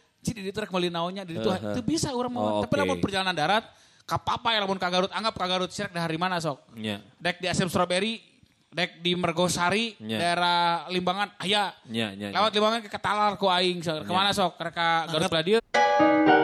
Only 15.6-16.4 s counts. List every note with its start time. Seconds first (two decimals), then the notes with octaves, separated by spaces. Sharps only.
15.74 B4 D5 G#5
15.99 D#4
16.26 G4 A#4 F#5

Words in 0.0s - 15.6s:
ci di ditu rek meuli naonnya di ditu Uh-huh. teu bisa urang mah. Oh, wan. Tapi lamun perjalanan darat kapapa ya lamun ka Garut anggap ka Garut sirek dari mana sok. Nya. Dek di Asem Strawberry, dek di Mergosari, Nya. daerah Limbangan, aya. Nya, nya, nya. Lewat Limbangan ke Katalar ku aing. sok. Ke mana sok? Rek ka Garut Gladio.